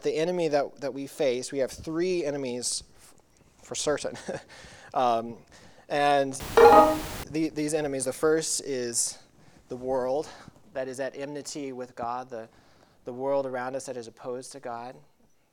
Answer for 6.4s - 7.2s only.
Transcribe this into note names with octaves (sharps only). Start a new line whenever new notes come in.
A#4
G#5
D#4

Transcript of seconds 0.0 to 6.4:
the enemy that, that we face, we have three enemies for certain. um, and